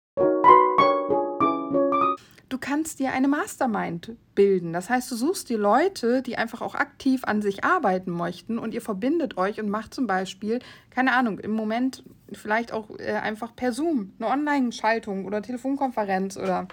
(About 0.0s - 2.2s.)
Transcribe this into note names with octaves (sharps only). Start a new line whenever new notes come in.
D#4 F#4 A#4 C#5
B5
F#4 B4 C6
D4 G4 A#4 C#5 C#6
D4 F4 G#4 C#5
C#4 E4 G#4 B4 D6
C#4 F4 G#4 C#5
D6
F#4 D#6